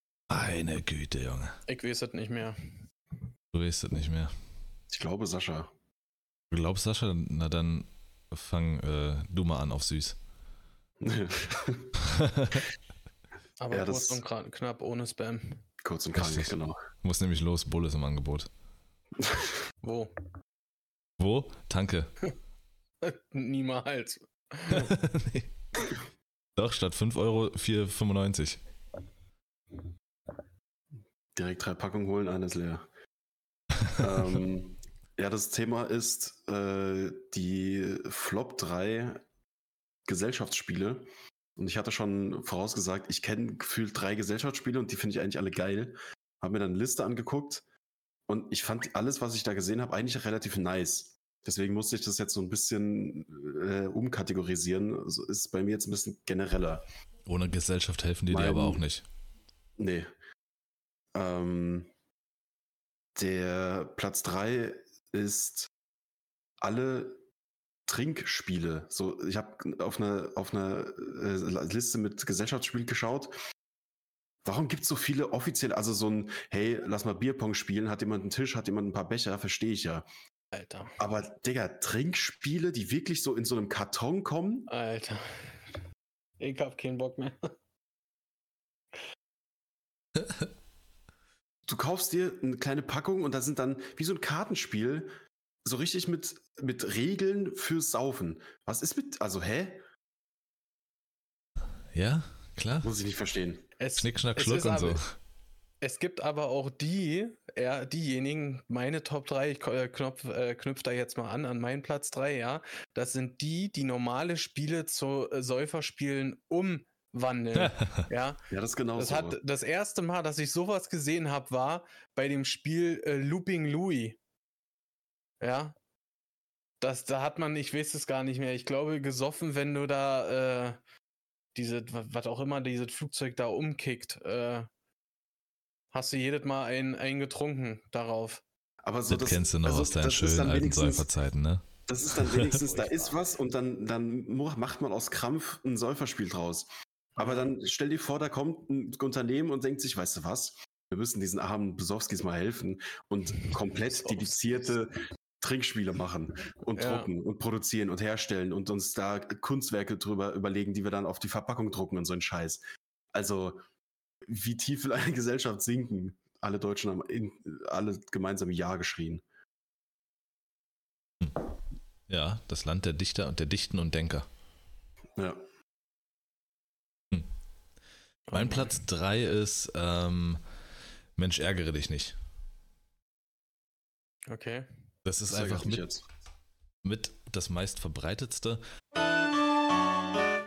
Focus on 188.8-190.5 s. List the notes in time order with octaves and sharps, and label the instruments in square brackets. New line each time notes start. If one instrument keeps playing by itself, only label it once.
[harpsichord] E3 A4 D#6 [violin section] D4 A5 [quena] F#6
[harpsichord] C#4 [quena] D6
[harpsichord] F#2 C#4 D6 [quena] C#6
[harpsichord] G#3 F#4 [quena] D5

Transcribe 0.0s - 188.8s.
Meine Güte, Junge. Ich weiß es nicht mehr. Du weißt es nicht mehr. Ich glaube, Sascha. Du glaubst, Sascha? Na dann fang äh, du mal an auf süß. Aber Ja, kurz das- und knapp ohne Spam. Kurz und krank, Richtig. genau. Muss nämlich los, Bull ist im Angebot. Wo? Wo? Tanke. Niemals. nee. Doch, statt 5 Euro 4,95. Direkt drei Packungen holen, eine ist leer. ähm, ja, das Thema ist äh, die Flop 3 Gesellschaftsspiele. Und ich hatte schon vorausgesagt, ich kenne gefühlt drei Gesellschaftsspiele und die finde ich eigentlich alle geil. Habe mir dann eine Liste angeguckt und ich fand alles, was ich da gesehen habe, eigentlich relativ nice. Deswegen musste ich das jetzt so ein bisschen äh, umkategorisieren. So ist bei mir jetzt ein bisschen genereller. Ohne Gesellschaft helfen die dir Mein- aber auch nicht. Nee. Ähm, der Platz 3 ist alle Trinkspiele. So, ich habe auf eine, auf eine äh, Liste mit Gesellschaftsspielen geschaut. Warum gibt es so viele offiziell, also so ein, hey, lass mal Bierpong spielen, hat jemand einen Tisch, hat jemand ein paar Becher, verstehe ich ja. Alter. Aber, Digga, Trinkspiele, die wirklich so in so einem Karton kommen, Alter. Ich hab keinen Bock mehr. Du kaufst dir eine kleine Packung und da sind dann wie so ein Kartenspiel, so richtig mit, mit Regeln fürs Saufen. Was ist mit, also hä? Ja, klar. Muss ich nicht verstehen. Es, Schnick, schnack, es schluck und so. Es gibt aber auch die, ja, diejenigen, meine Top 3, ich äh, knopf, äh, knüpf da jetzt mal an, an meinen Platz 3, ja. Das sind die, die normale Spiele zu äh, Säuferspielen umwandeln. ja. Ja, das ist genau Das so. hat das erste Mal, dass ich sowas gesehen habe, war bei dem Spiel äh, Looping Louis. Ja. Das, da hat man, ich weiß es gar nicht mehr, ich glaube, gesoffen, wenn du da äh, diese, was auch immer, dieses Flugzeug da umkickt, äh, hast du jedes Mal ein, ein getrunken darauf. Aber so das, kennst du noch also aus deinen das schönen alten Säuferzeiten, ne? Das ist dann wenigstens, da ist was und dann, dann macht man aus Krampf ein Säuferspiel draus. Aber dann stell dir vor, da kommt ein Unternehmen und denkt sich, weißt du was? Wir müssen diesen armen Besowskis mal helfen und komplett dedizierte Trinkspiele machen und Ja. drucken und produzieren und herstellen und uns da Kunstwerke drüber überlegen, die wir dann auf die Verpackung drucken und so ein Scheiß. Also, wie tief will eine Gesellschaft sinken? Alle Deutschen haben in, alle gemeinsam Ja geschrien. Ja, das Land der Dichter und der Dichten und Denker. Ja. Mein Platz 3 ist ähm, Mensch, ärgere dich nicht. Okay. Das ist Das einfach mit, jetzt. mit das meistverbreitetste,